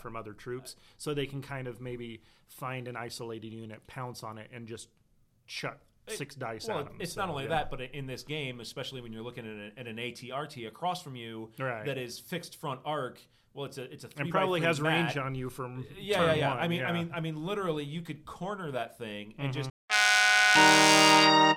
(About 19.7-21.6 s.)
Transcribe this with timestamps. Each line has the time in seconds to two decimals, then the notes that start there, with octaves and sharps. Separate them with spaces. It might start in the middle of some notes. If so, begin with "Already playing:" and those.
19.92 G#3 F#5
20.56 D#3 G3 D#4 A#5